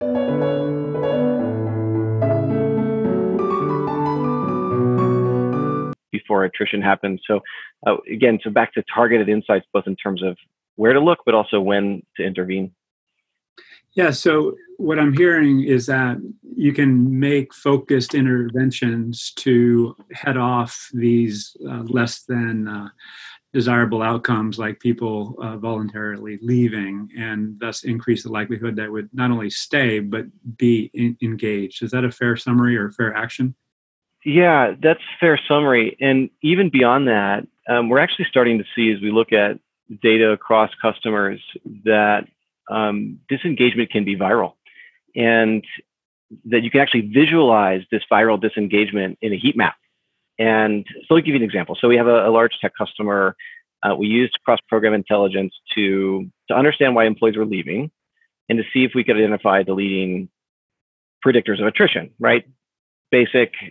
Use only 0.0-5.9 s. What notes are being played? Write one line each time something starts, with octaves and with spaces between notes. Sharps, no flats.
B3 D5
C#5
D3 B4
C#5
D3
D3
B4
C#5
B3 D5
A2
A2
A2
C#3 E5
A3
A3
F#3
G3
D6
C#6
D3
B5
D3 A5
B5
B3
D6
F#3
D6
B2
F#3 C#6
B3
D3 D6